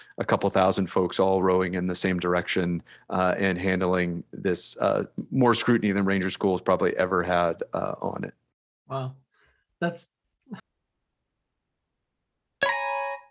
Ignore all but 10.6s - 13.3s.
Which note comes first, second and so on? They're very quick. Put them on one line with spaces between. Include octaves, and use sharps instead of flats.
C#5 B5 A#5 G#5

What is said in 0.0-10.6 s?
a couple thousand folks all rowing in the same direction uh, and handling this uh, more scrutiny than Ranger School has probably ever had uh, on it. Wow, that's